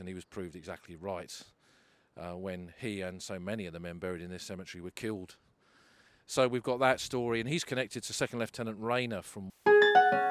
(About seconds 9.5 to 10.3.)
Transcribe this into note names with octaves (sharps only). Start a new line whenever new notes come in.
G#4
A6
F#5
C#4